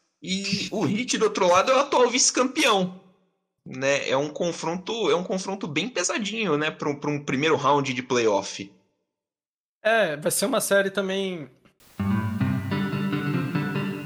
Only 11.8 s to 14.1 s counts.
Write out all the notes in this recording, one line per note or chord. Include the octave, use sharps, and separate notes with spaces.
G2
A2
G2 C3
D3 G3
D3 G3
D3 G3
D3
C3 F3
D3 G3
D3 G3